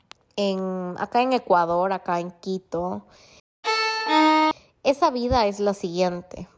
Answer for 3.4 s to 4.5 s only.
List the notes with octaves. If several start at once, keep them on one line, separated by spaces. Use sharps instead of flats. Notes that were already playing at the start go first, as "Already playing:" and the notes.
A4
D#4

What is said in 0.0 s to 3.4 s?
en, acá en Ecuador, acá en Quito,